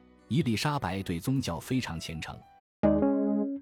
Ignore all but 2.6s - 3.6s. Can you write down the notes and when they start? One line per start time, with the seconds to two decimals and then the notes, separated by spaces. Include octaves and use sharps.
2.83 D#2 G#3 D#4 D5
3.02 C#4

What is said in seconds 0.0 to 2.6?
伊丽莎白对宗教非常虔诚，